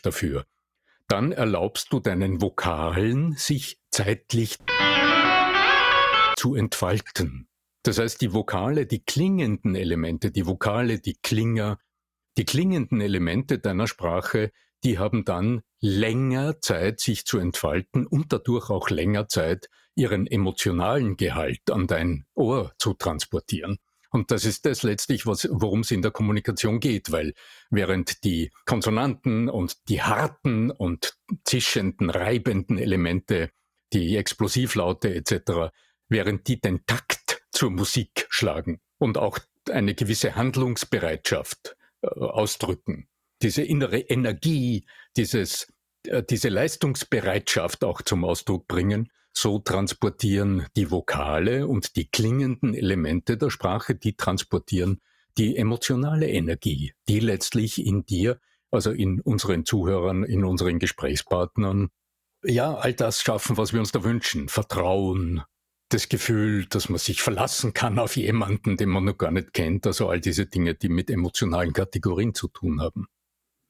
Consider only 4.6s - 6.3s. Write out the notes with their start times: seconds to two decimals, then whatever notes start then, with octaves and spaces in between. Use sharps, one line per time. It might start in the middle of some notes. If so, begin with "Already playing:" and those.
4.69 B4
4.80 D4
4.95 C#4
5.03 D4
5.10 E4
5.25 F#4
5.55 G4
5.69 C#5
5.80 B4
5.91 C#5
6.14 A4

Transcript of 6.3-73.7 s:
zu entfalten. Das heißt, die Vokale, die klingenden Elemente, die Vokale, die Klinger, die klingenden Elemente deiner Sprache, die haben dann länger Zeit, sich zu entfalten und dadurch auch länger Zeit, ihren emotionalen Gehalt an dein Ohr zu transportieren. Und das ist das letztlich, worum es in der Kommunikation geht, weil während die Konsonanten und die harten und zischenden, reibenden Elemente, die Explosivlaute etc., während die den Takt zur Musik schlagen und auch eine gewisse Handlungsbereitschaft äh, ausdrücken, diese innere Energie, dieses, äh, diese Leistungsbereitschaft auch zum Ausdruck bringen, so transportieren die Vokale und die klingenden Elemente der Sprache, die transportieren die emotionale Energie, die letztlich in dir, also in unseren Zuhörern, in unseren Gesprächspartnern, ja, all das schaffen, was wir uns da wünschen. Vertrauen, das Gefühl, dass man sich verlassen kann auf jemanden, den man noch gar nicht kennt, also all diese Dinge, die mit emotionalen Kategorien zu tun haben.